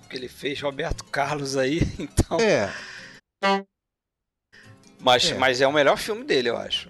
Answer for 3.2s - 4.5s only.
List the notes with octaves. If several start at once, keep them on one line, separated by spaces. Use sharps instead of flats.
G3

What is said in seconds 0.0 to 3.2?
Porque ele fez Roberto Carlos aí, então. É.